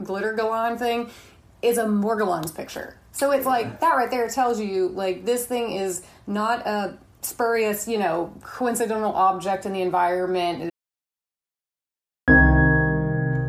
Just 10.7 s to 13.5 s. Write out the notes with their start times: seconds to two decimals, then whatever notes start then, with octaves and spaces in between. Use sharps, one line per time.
12.28 C2 C3 D#3 G#6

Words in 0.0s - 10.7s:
glitter galon thing is a Morgellons picture. So it's like that right there tells you like this thing is not a spurious, you know, coincidental object in the environment